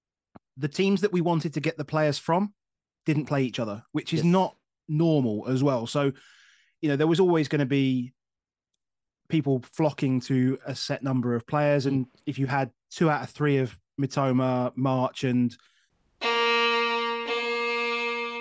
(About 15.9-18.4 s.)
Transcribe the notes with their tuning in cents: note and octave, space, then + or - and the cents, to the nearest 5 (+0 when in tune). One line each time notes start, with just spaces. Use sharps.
A#3 +5
A#3 +20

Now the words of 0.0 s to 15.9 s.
the teams that we wanted to get the players from didn't play each other, which is yes. not normal as well. So, you know, there was always going to be people flocking to a set number of players, and if you had two out of three of Mitoma, March, and